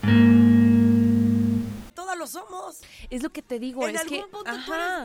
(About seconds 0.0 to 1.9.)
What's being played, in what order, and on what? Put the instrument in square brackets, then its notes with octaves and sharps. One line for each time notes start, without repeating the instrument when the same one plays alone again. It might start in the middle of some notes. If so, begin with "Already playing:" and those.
[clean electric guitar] G#2 A#3